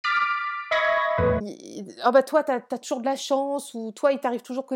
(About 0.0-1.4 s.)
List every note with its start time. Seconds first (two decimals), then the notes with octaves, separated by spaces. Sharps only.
0.04 D6 F6 A6 B6 D7
0.71 D#5 E5 B5 C#6 G#6 A#6
1.18 E2 A2 B4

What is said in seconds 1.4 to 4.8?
oh bah toi, tu as, toujours de la chance, ou toi, il t'arrive toujours que